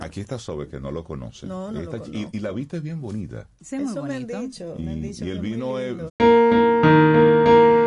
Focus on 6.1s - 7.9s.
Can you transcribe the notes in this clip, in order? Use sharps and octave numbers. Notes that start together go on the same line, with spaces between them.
A#3
A#3
D#3
A#3
A#3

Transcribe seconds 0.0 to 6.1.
aquí está Sobe, que no lo conoce. No, no lo Está- y, conozco. y la vista es bien bonita. Sí, muy Eso me han dicho. Y, me han dicho y que el vino es,